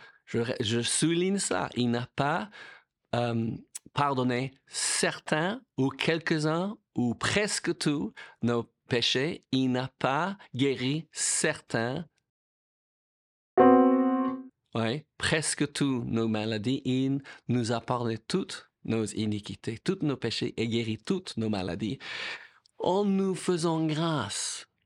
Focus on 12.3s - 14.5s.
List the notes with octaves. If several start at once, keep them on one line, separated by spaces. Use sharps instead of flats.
B3 C4 F#4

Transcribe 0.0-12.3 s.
Je, je souligne ça. Il n'a pas euh, pardonné certains ou quelques-uns ou presque tous nos péchés. Il n'a pas guéri certains,